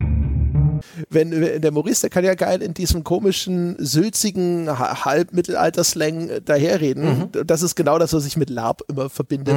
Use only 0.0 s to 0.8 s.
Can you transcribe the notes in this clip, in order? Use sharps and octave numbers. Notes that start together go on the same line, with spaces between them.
G#1 D2
D1 C2
D3 D#3